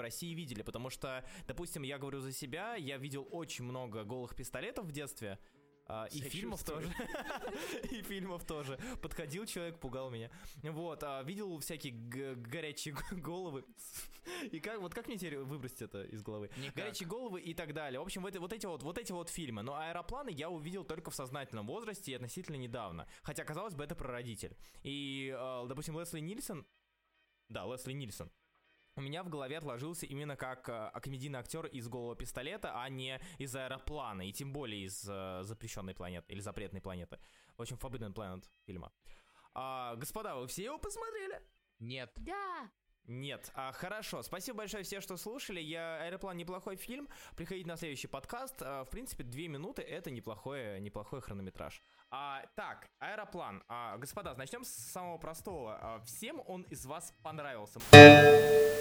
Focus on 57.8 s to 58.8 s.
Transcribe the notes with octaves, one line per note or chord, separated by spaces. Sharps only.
D3